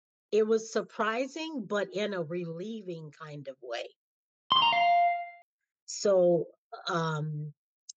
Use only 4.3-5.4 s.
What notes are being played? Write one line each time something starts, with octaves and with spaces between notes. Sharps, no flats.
C6
A#5
F5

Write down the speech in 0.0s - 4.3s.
it was surprising but in a relieving kind of way.